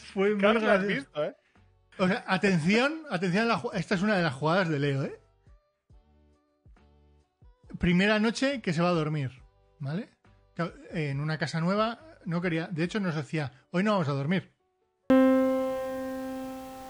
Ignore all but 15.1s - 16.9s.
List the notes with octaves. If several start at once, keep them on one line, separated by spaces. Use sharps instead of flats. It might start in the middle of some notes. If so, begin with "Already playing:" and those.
Already playing: C4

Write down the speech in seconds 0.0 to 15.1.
Fue muy Cars has visto, ¿eh? O sea, atención, atención, a la, esta es una de las jugadas de Leo, ¿eh? Primera noche que se va a dormir, ¿vale? En una casa nueva, no quería, de hecho nos decía, hoy no vamos a dormir.